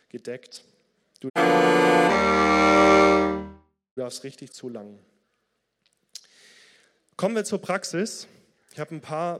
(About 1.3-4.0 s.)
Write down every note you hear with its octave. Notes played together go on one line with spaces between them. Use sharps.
D3 F3 F#3 A#3 B3
D#2 G3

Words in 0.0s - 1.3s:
gedeckt, du